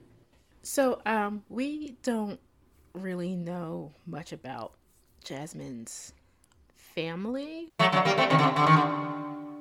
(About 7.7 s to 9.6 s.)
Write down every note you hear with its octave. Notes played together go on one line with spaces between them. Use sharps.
F#3 A3
D3 F#3
G3 A#3
A3 C4
C3 D#3
D3
C3
D3
D#3
D3